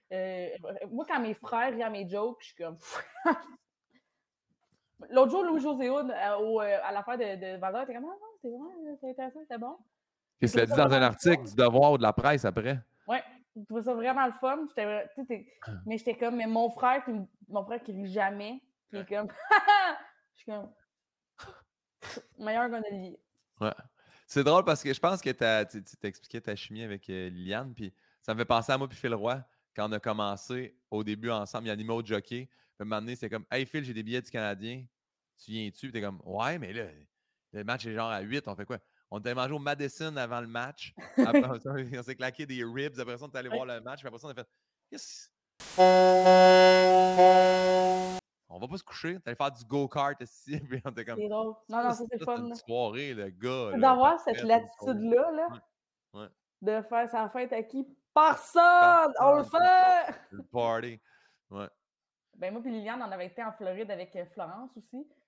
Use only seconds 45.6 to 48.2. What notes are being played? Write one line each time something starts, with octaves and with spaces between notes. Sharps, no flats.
F#3
F#3
F#3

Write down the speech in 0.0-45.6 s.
euh, moi, quand mes frères viennent mes jokes, je suis comme. L'autre jour, Louis-José euh, euh, à l'affaire de, de Valeur, était comme Ah non, c'est vrai, c'est intéressant, c'était bon. Qu'est-ce qu'il a dit dans un article du Devoir ou de la presse après? Ouais, je trouvais ça vraiment le fun. Ah. mais j'étais comme, mais mon frère, qui, mon frère qui rit jamais, qui est comme, je suis comme, meilleur Gondelier. Ouais. C'est drôle parce que je pense que tu t'expliquais ta chimie avec euh, Liliane, puis ça me fait penser à moi puis Phil Roy quand on a commencé au début ensemble, il y a un numéro de jockey. Puis à un moment donné, c'est comme Hey Phil, j'ai des billets du Canadien. Tu viens-tu? Puis t'es comme Ouais, mais là, le match est genre à 8, on fait quoi? On était mangé au Madison avant le match. Après, on s'est claqué des ribs. Après ça, on est allé voir le match. Puis après ça, on a fait yes,